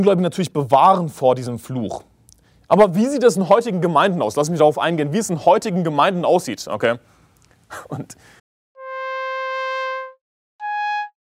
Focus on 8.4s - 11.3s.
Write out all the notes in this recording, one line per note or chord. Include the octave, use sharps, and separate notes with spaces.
C5
G#5